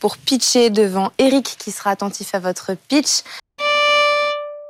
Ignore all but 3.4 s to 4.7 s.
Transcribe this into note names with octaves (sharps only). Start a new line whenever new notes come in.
D5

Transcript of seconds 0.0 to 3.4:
pour pitcher devant Eric qui sera attentif à votre pitch,